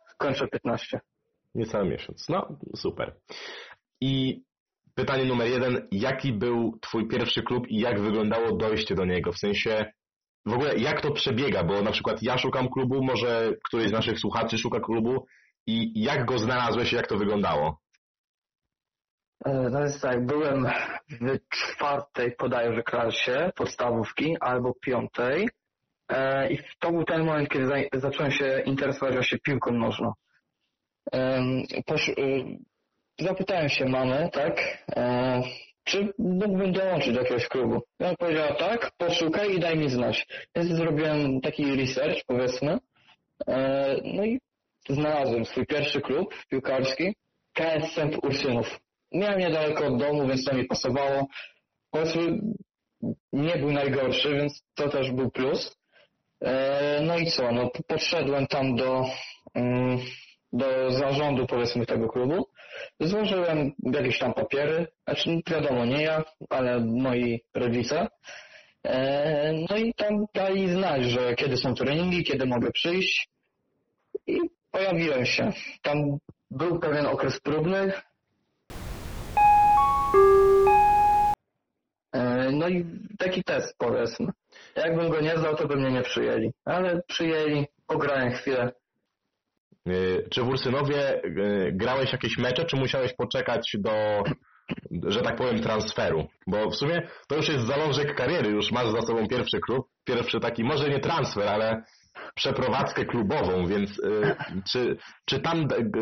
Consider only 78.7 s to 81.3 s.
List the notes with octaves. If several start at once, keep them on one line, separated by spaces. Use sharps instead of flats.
G#5
C#6
G4
G#5